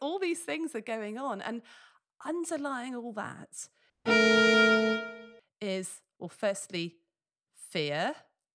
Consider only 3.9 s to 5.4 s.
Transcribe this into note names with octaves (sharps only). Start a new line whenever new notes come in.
A3 A#4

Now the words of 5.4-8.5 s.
is, well, firstly, fear